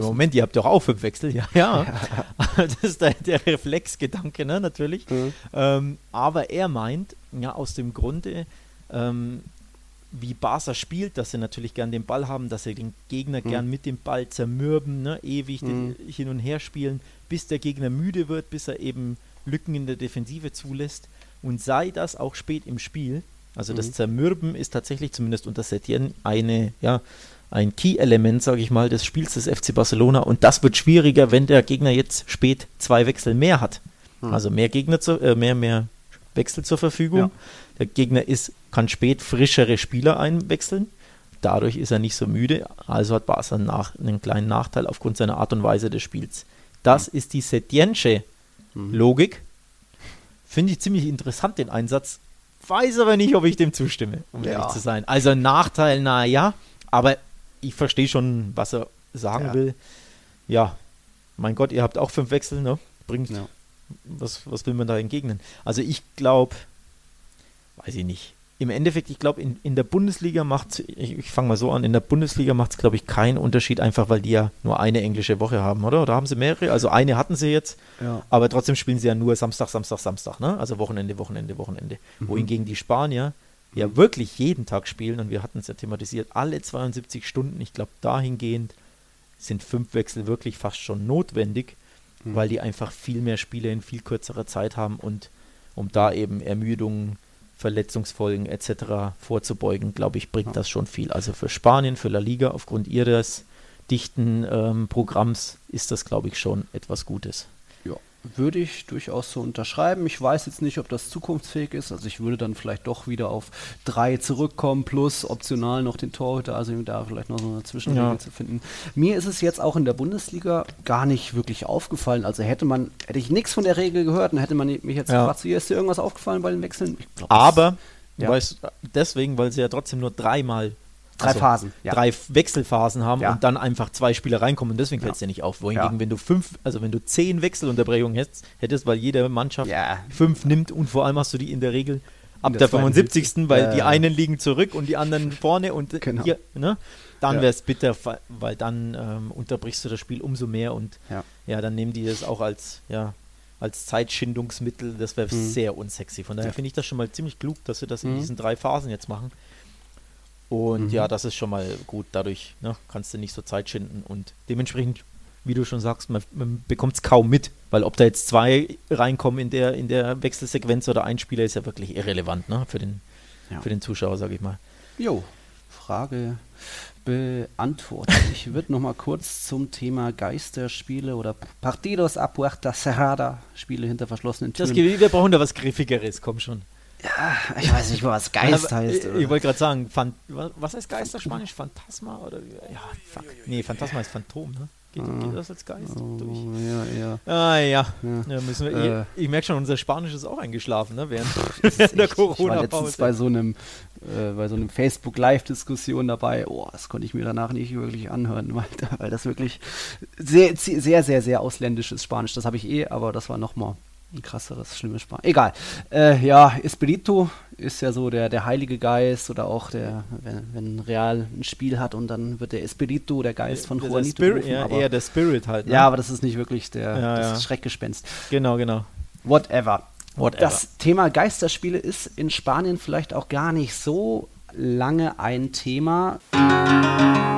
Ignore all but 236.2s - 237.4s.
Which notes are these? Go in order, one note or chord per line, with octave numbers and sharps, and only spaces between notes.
F#2 C#3 G#4
F#4
F#2 C#3 F4
D#4
F#2 C#3 D#4
G#3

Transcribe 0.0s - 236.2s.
Moment, ihr habt doch auch fünf Wechsel. Ja, ja. das ist der, der Reflexgedanke, ne, natürlich. Mhm. Ähm, aber er meint, ja, aus dem Grunde, ähm, wie Barca spielt, dass sie natürlich gern den Ball haben, dass sie den Gegner Mhm. gern mit dem Ball zermürben, ne, ewig Mhm. hin und her spielen, bis der Gegner müde wird, bis er eben Lücken in der Defensive zulässt. Und sei das auch spät im Spiel, also das Mhm. Zermürben ist tatsächlich zumindest unter Setien eine, ja, ein Key-Element, sage ich mal, des Spiels des FC Barcelona. Und das wird schwieriger, wenn der Gegner jetzt spät zwei Wechsel mehr hat. Mhm. Also mehr Gegner, zu, äh, mehr, mehr Wechsel zur Verfügung. Ja. Der Gegner ist, kann spät frischere Spieler einwechseln. Dadurch ist er nicht so müde. Also hat Barca nach, einen kleinen Nachteil aufgrund seiner Art und Weise des Spiels. Das ist die Setiensche Mhm. Logik. Finde ich ziemlich interessant, den Einsatz. Weiß aber nicht, ob ich dem zustimme, um Ja. ehrlich zu sein. Also ein Nachteil, na ja, aber ich verstehe schon, was er sagen Ja. will. Ja, mein Gott, ihr habt auch fünf Wechsel, ne? Bringt, Ja. was, was will man da entgegnen? Also ich glaube, weiß ich nicht. Im Endeffekt, ich glaube, in, in der Bundesliga macht ich, ich fange mal so an, in der Bundesliga macht es, glaube ich, keinen Unterschied, einfach weil die ja nur eine englische Woche haben, oder? Oder haben sie mehrere? Also eine hatten sie jetzt, Ja. aber trotzdem spielen sie ja nur Samstag, Samstag, Samstag, ne? Also Wochenende, Wochenende, Wochenende. Mhm. Wohingegen die Spanier ja wirklich jeden Tag spielen und wir hatten es ja thematisiert, alle 72 Stunden. Ich glaube, dahingehend sind fünf Wechsel wirklich fast schon notwendig, Mhm. weil die einfach viel mehr Spiele in viel kürzerer Zeit haben und um da eben Ermüdungen, Verletzungsfolgen etc. vorzubeugen, glaube ich, bringt das schon viel. Also für Spanien, für La Liga, aufgrund ihres dichten ähm, Programms ist das, glaube ich, schon etwas Gutes. Würde ich durchaus so unterschreiben. Ich weiß jetzt nicht, ob das zukunftsfähig ist. Also ich würde dann vielleicht doch wieder auf drei zurückkommen, plus optional noch den Torhüter, also da vielleicht noch so eine Zwischenregel Ja. zu finden. Mir ist es jetzt auch in der Bundesliga gar nicht wirklich aufgefallen. Also hätte man, hätte ich nichts von der Regel gehört, dann hätte man mich jetzt Ja. gefragt, so, hier ist dir irgendwas aufgefallen bei den Wechseln? Glaub, Aber, Ja. weißt, deswegen, weil sie ja trotzdem nur dreimal Drei also Phasen, ja. drei Wechselphasen haben Ja. und dann einfach zwei Spieler reinkommen und deswegen fällt es dir nicht auf. Wohingegen, Ja. wenn du fünf, also wenn du zehn Wechselunterbrechungen hättest, hättest, weil jede Mannschaft Ja. fünf nimmt und vor allem hast du die in der Regel ab der der 72., 75. weil ja, die ja. einen liegen zurück und die anderen vorne und Genau. hier, ne? dann Ja. wäre es bitter, weil dann ähm, unterbrichst du das Spiel umso mehr und Ja. ja, dann nehmen die das auch als, ja, als Zeitschindungsmittel, das wäre Mhm. sehr unsexy. Von daher Ja. finde ich das schon mal ziemlich klug, dass sie das in Mhm. diesen drei Phasen jetzt machen. Und Mhm. ja, das ist schon mal gut. Dadurch ne, kannst du nicht so Zeit schinden und dementsprechend, wie du schon sagst, man, man bekommt es kaum mit, weil ob da jetzt zwei reinkommen in der, in der Wechselsequenz oder ein Spieler ist ja wirklich irrelevant ne, für, den, Ja. für den Zuschauer, sage ich mal. Jo. Frage beantwortet. Ich würde noch mal kurz zum Thema Geisterspiele oder Partidos a Puerta Cerrada, Spiele hinter verschlossenen Türen. Das, wir brauchen da was Griffigeres, komm schon. Ja, ich weiß nicht, was Geist heißt. Ich, ich wollte gerade sagen, Fan, was heißt Geister Spanisch? Phantasma? Oder, ja, fuck. Nee, Phantasma ist Phantom, ne? Geht, Ah. geht das als Geist Oh, durch? ja, ja. Ah ja, Ja. ja müssen wir, Äh. ich, ich merke schon, unser Spanisch ist auch eingeschlafen, ne? Während ist der echt- Ich war letztens Corona-Pause. bei so einem, äh, bei so einem Facebook-Live-Diskussion dabei. Oh, das konnte ich mir danach nicht wirklich anhören, weil, weil das wirklich sehr, sehr, sehr, sehr ausländisches Spanisch. Das habe ich eh, aber das war nochmal ein krasseres, schlimmes Spanisch. Egal. Äh, ja, Espiritu ist ja so der, der Heilige Geist oder auch der, wenn, wenn Real ein Spiel hat und dann wird der Espiritu, der Geist von der Juanito Spirit, gerufen, ja, aber, eher der Spirit halt. Ne? ja, aber das ist nicht wirklich der, Ja, das ja. Schreckgespenst. genau, genau. Whatever. Whatever. Das Thema Geisterspiele ist in Spanien vielleicht auch gar nicht so lange ein Thema.